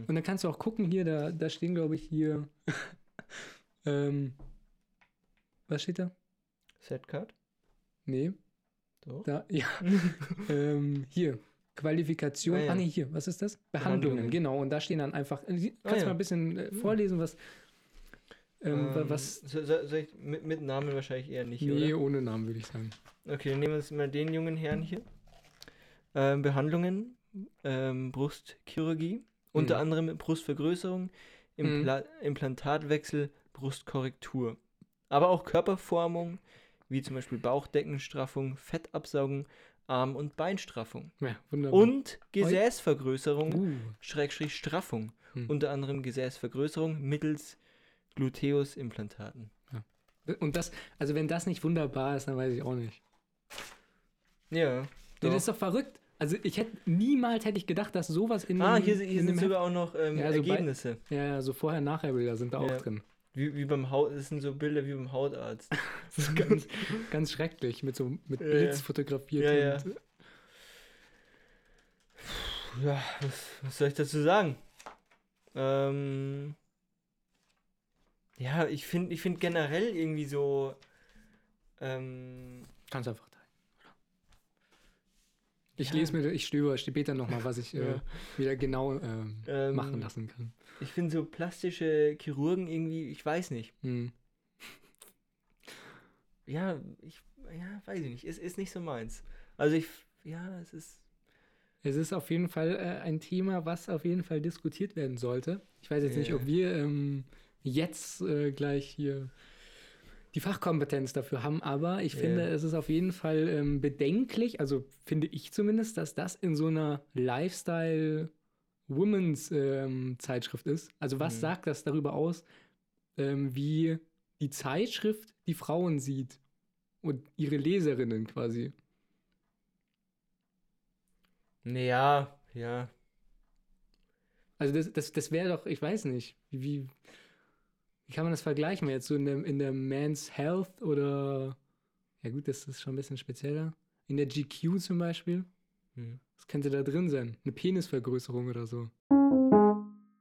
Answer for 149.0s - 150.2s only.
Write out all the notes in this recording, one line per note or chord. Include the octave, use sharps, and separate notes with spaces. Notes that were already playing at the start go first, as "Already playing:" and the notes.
C#4
C4
G#3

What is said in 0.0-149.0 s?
Und dann kannst du auch gucken, hier, da, da stehen, glaube ich, hier. ähm, was steht da? Setcard? Nee, Doch. da, ja. ähm, hier. Qualifikation. Ah, ja. Ah, nee, hier, was ist das? Behandlungen, Behandlungen. genau. Und da stehen dann einfach. äh, Kannst Ah, du ja. mal ein bisschen äh, vorlesen, was. Ähm, Ähm, was. So, so, soll ich, mit, mit Namen wahrscheinlich eher nicht, Nee, oder? ohne Namen würde ich sagen. Okay, dann nehmen wir uns mal den jungen Herrn hier. Ähm, Behandlungen, ähm, Brustchirurgie, unter Mhm. anderem Brustvergrößerung, Impla Implantatwechsel, Brustkorrektur. Aber auch Körperformung, wie zum Beispiel Bauchdeckenstraffung, Fettabsaugung, Arm- und Beinstraffung. Ja, wunderbar. Und Gesäßvergrößerung, Uh, Schrägstrich Straffung. Hm. Unter anderem Gesäßvergrößerung mittels Gluteusimplantaten. und das, also wenn das nicht wunderbar ist, dann weiß ich auch nicht. Ja. Doch. das ist doch verrückt. Also ich hätte niemals hätte ich gedacht, dass sowas in ah, hier, hier in sind sogar auch noch ähm, Ja, so bei- Ergebnisse. Heft- ja, ja, so vorher nachher Bilder sind da Ja. auch drin. Wie, wie beim Haut, das sind so Bilder wie beim Hautarzt. Das ist ganz, ganz schrecklich mit so mit Ja, Blitz ja. fotografiert. Ja, ja. Ja, was, was soll ich dazu sagen? Ähm, ja, ich finde ich find generell irgendwie so. Ähm, Kannst einfach? Ich Ja. lese mir, ich stöber später nochmal, was ich äh, Ja. wieder genau ähm, Ähm, machen lassen kann. ich finde so plastische Chirurgen irgendwie, ich weiß nicht. Hm. Ja, ich, ja, weiß ich nicht. Es ist nicht so meins. Also ich, ja, es ist. Es ist auf jeden Fall äh, ein Thema, was auf jeden Fall diskutiert werden sollte. Ich weiß jetzt nicht, ob wir ähm, jetzt äh, gleich hier die Fachkompetenz dafür haben, aber ich finde, es ist auf jeden Fall ähm, bedenklich, also finde ich zumindest, dass das in so einer Lifestyle Women's ähm, Zeitschrift ist. Also was Mhm. sagt das darüber aus, ähm, wie die Zeitschrift die Frauen sieht und ihre Leserinnen quasi? Naja, ja. Also das, das, das wäre doch, ich weiß nicht, wie, wie, wie kann man das vergleichen? Jetzt so in der, in der Man's Health oder, ja gut, das ist schon ein bisschen spezieller. In der GQ zum Beispiel, Hm. was könnte da drin sein? Eine Penisvergrößerung oder so.